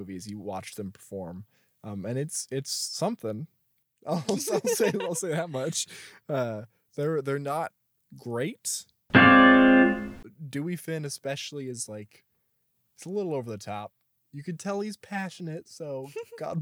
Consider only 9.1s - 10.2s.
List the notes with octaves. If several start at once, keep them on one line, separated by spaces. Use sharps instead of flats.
G#3 C4 F4 C#5 D5